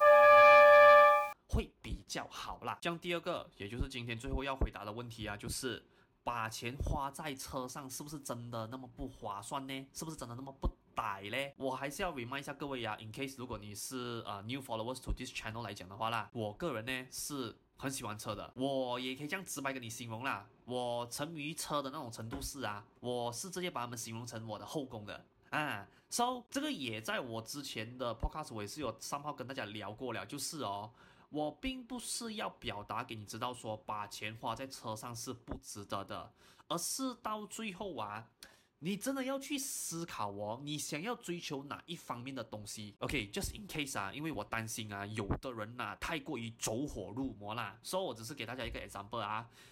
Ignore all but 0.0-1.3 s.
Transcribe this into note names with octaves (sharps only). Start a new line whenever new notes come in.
D5 G#5 D6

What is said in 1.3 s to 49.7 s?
会比较好啦。像第二个，也就是今天最后要回答的问题啊，就是把钱花在车上是不是真的那么不划算呢？是不是真的那么不歹呢？我还是要 remind 一下各位呀、啊，in case 如果你是呃 new followers to this channel 来讲的话啦，我个人呢是很喜欢车的，我也可以这样直白跟你形容啦，我沉迷车的那种程度是啊，我是直接把他们形容成我的后宫的啊。So 这个也在我之前的 podcast 我也是有上号跟大家聊过了，就是哦。我并不是要表达给你知道说把钱花在车上是不值得的，而是到最后啊，你真的要去思考哦，你想要追求哪一方面的东西？OK，just、in case 啊，因为我担心啊，有的人呐、啊、太过于走火入魔啦，所以我只是给大家一个 example 啊。